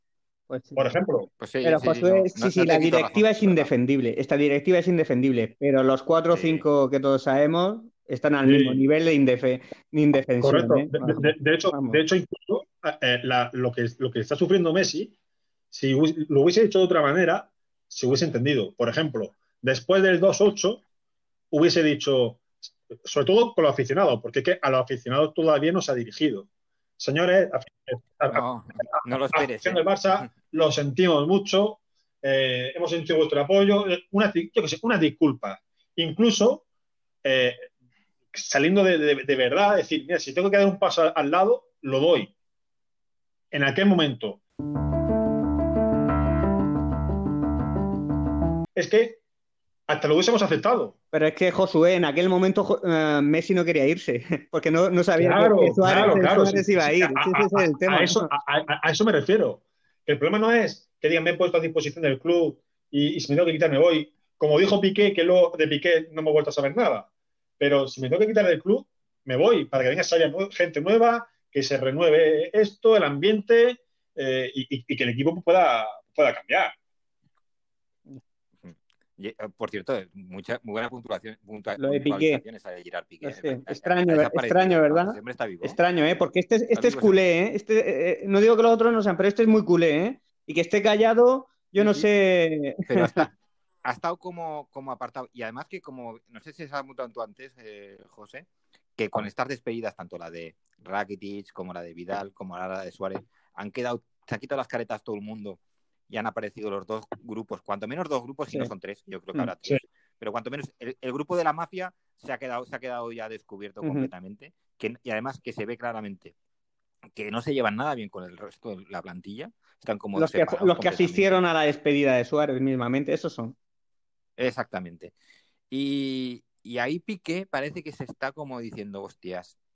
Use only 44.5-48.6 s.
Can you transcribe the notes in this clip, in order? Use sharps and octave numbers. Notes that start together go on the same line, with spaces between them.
D3
D2
E4
A3
D3
D2
E4
A3
D3
D2
E4
G3
D3
D2
D2
G3
D3
D2
D2
G3
D3
D2
D2
E3